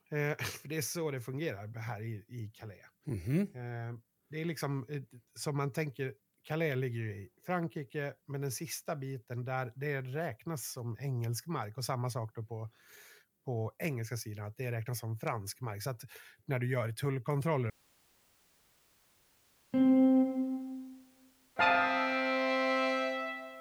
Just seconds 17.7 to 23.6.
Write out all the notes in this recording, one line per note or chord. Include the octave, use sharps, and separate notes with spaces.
C4
C4 E5 F5 A5 D#6